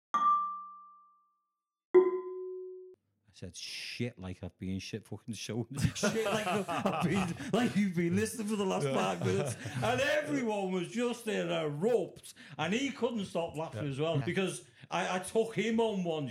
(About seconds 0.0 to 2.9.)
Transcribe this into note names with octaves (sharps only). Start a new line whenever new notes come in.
D6
F#4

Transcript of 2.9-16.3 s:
I said, shit, like I've been shit fucking shown. shit, like I've been, like you've been listening for the last five minutes. And everyone was just in a erupt. And he couldn't stop laughing as well because I, I took him on one, you